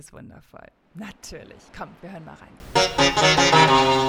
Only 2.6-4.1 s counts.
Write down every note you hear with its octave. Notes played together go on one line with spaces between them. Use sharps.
F#3 A#3
C#3 F3
G#3
D#3 F#3
C#3 F3
C3 D#3
C3